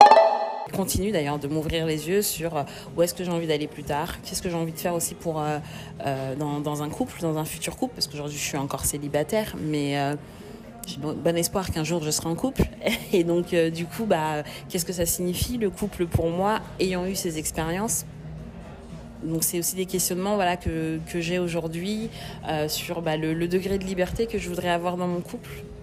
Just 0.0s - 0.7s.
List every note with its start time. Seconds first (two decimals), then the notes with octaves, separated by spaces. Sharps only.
0.01 G#5
0.06 D5
0.11 A5
0.16 E5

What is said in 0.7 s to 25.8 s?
continue d'ailleurs de m'ouvrir les yeux sur euh, où est-ce que j'ai envie d'aller plus tard, qu'est-ce que j'ai envie de faire aussi pour, euh, euh, dans, dans, un couple, dans un futur couple, parce qu'aujourd'hui, je suis encore célibataire, mais euh, j'ai bon espoir qu'un jour je serai en couple. Et donc, euh, du coup, bah, qu'est-ce que ça signifie le couple pour moi, ayant eu ces expériences? Donc c'est aussi des questionnements voilà que, que j'ai aujourd'hui euh, sur bah, le, le, degré de liberté que je voudrais avoir dans mon couple